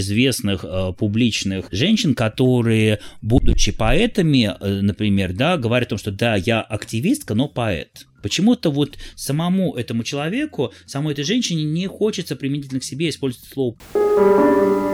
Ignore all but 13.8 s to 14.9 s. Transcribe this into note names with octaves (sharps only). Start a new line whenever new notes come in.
G#4
G3
D4
G3